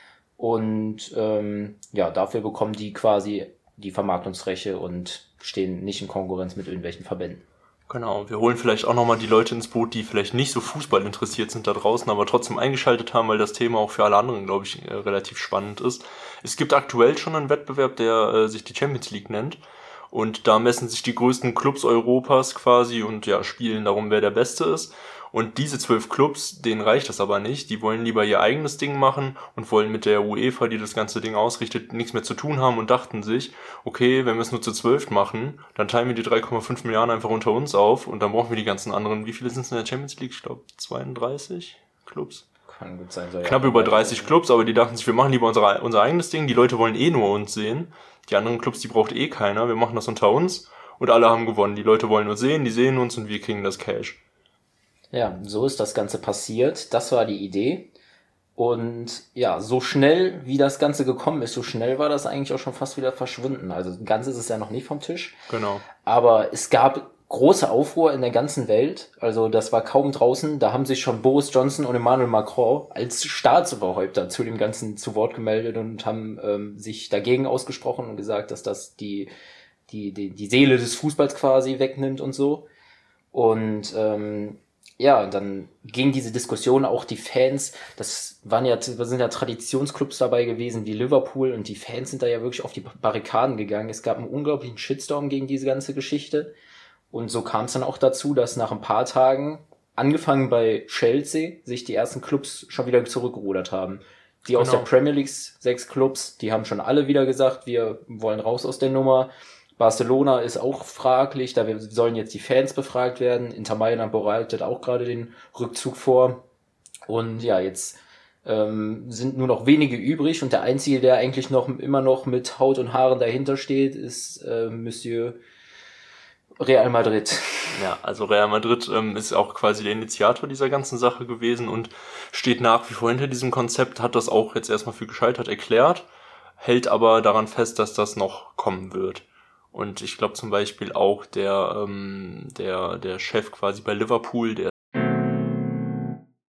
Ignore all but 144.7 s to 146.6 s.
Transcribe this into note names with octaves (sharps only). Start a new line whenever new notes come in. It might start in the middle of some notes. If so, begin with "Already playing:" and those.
B2 D#3 F#3 A3 C4